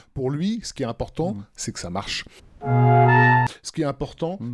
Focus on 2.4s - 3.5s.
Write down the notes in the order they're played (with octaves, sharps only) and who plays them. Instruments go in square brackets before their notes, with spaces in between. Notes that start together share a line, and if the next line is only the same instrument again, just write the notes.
[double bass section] B2 [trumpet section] G#4 F5
[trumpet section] A5 A#5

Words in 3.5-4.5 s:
Ce qui est important, Mm.